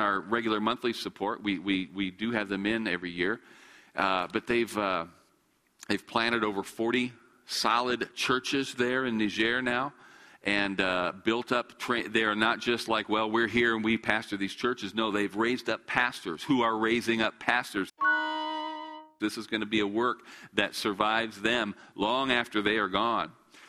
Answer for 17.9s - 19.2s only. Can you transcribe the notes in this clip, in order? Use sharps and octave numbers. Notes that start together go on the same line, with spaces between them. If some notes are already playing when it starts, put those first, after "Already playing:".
D#4 B5 C#6 F#6